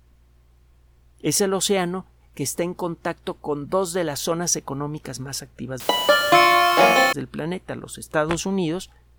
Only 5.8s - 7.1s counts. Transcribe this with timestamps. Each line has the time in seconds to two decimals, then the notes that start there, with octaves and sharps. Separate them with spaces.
5.89 B5 F#7
6.09 D5 F6 A6 F#7
6.32 F4 C#6 E6 C#7
6.77 E3 F#3 A#3 C#6 D#7
6.96 C4 A6 G7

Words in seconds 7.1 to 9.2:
del planeta, los Estados Unidos